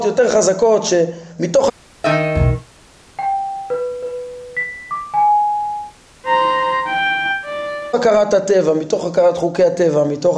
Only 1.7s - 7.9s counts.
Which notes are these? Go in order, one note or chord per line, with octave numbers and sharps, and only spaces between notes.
D#3 D#5 E5
B1 E2
G5
B4
B4
B6
D6
G#5
C5 A#5
G5
D5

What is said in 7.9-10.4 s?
הכרת הטבע, מתוך הכרת חוקי הטבע, מתוך